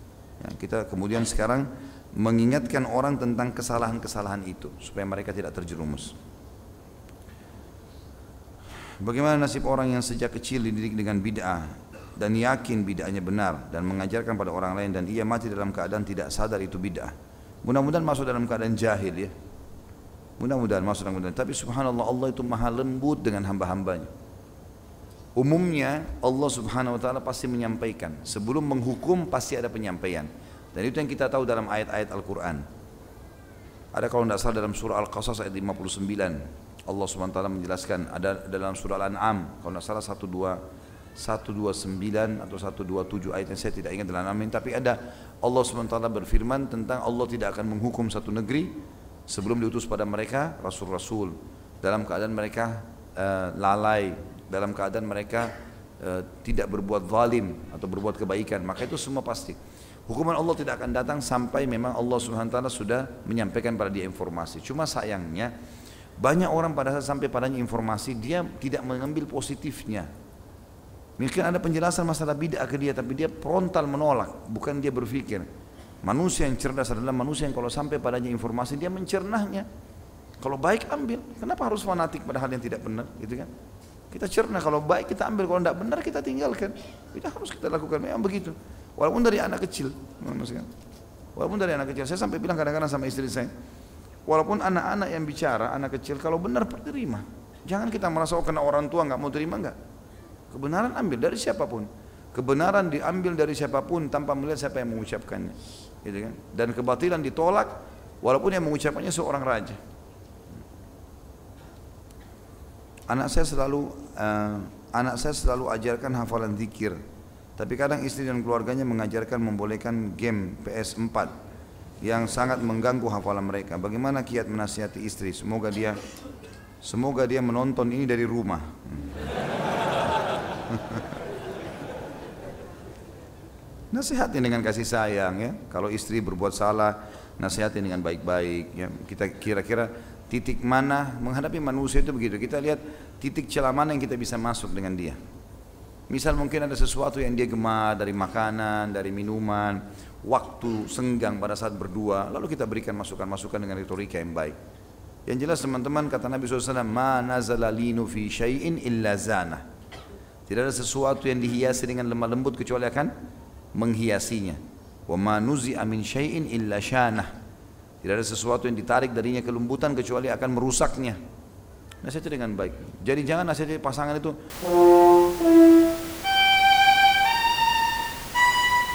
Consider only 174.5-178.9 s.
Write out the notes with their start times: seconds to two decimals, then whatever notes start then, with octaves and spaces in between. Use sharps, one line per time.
174.63 F3
175.39 E4
176.24 G5
177.26 A#5
178.35 B5